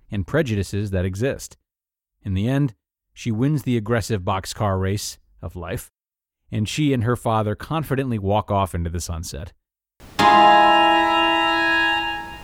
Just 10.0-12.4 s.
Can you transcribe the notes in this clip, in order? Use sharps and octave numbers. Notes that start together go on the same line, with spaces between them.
G#3 E4 F4 G#5 A#5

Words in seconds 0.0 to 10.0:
and prejudices that exist. In the end, she wins the aggressive boxcar race of life and she and her father confidently walk off into the sunset.